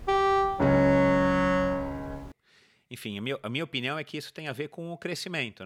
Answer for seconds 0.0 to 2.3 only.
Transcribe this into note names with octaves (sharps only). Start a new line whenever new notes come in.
G4
C#2 F#3 C#4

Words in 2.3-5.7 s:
Enfim, a minha, a minha opinião é que isso tem a ver com o crescimento,